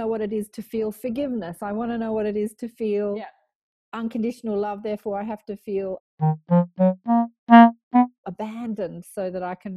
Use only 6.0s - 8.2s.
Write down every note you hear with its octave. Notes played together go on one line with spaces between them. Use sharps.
D#3
F3
F#3
A#3
A#3
B3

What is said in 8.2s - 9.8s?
abandoned so that i can